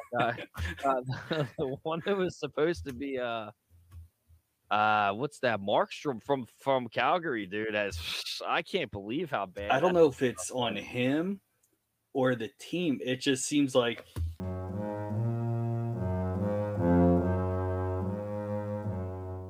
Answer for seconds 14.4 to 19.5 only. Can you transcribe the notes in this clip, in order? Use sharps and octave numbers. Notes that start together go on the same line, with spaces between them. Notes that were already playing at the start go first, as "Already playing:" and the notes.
Already playing: F#2
G#2
A#2
F#2
G#2
F2
F#2
G#2
F#2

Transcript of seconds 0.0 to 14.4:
uh, uh, the one that was supposed to be. Uh, uh, what's that? Markstrom from from Calgary, dude. That's I can't believe how bad. I don't know if it's on him or the team. It just seems like